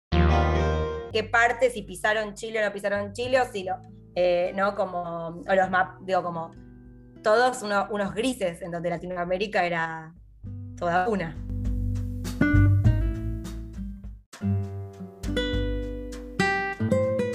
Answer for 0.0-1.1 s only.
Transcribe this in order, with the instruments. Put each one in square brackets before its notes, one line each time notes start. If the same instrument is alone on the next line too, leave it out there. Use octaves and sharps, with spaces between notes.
[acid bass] D#2 [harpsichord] F3
[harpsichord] G3 B3 F4
A#4 C5